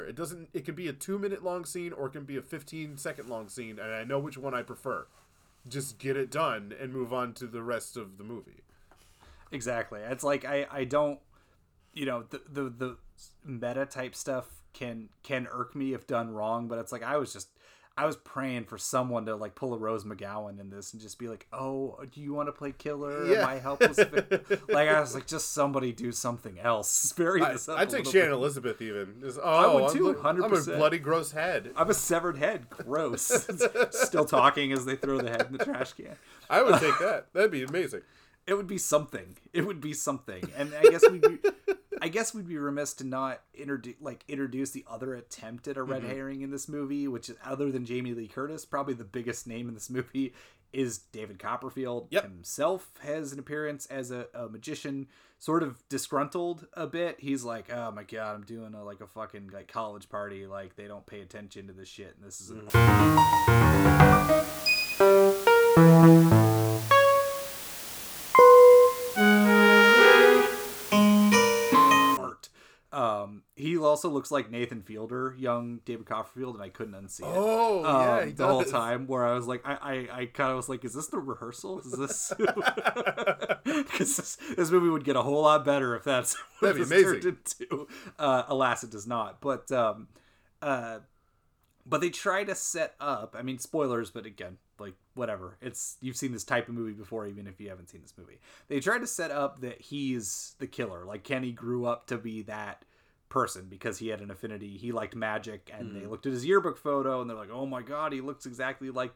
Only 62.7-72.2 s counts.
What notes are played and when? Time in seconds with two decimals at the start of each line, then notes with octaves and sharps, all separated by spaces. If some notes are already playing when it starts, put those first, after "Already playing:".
62.74 A#2
62.87 G#2
63.00 D#3
63.17 A#5
63.33 A#5
63.47 A#2
63.61 D#2
63.73 G2
63.85 D2
64.00 G1
64.12 D6
64.29 D#4
64.66 D#7
65.00 G3
65.47 A#4
65.77 E3
66.03 E3
66.32 A2
66.91 C#5
68.35 B4 C6
69.17 G#3 F#5
69.47 A#4
69.95 B3 G4 G#4
70.92 G#3
71.32 A#4 B4 D5
71.72 C#4 A4 C6
71.91 D#5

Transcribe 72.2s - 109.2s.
art." Um, he also looks like Nathan Fielder, young David Copperfield, and I couldn't unsee it. Oh, um, yeah, he the whole time where I was like, I, I, I kind of was like, is this the rehearsal? Is this because this, this movie would get a whole lot better if that's what That'd be this turned amazing. into. Uh, alas, it does not. But um, uh, but they try to set up. I mean, spoilers, but again, like whatever. It's you've seen this type of movie before, even if you haven't seen this movie. They tried to set up that he's the killer. Like Kenny grew up to be that person because he had an affinity. He liked magic, and they Mhm. looked at his yearbook photo, and they're like, "Oh my god, he looks exactly like